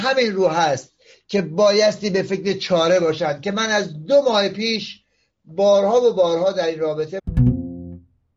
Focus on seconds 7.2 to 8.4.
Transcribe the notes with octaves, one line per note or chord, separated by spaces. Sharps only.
E3
B2
F2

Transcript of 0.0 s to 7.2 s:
همین رو هست که بایستی به فکر چاره باشند که من از دو ماه پیش بارها و بارها در این رابطه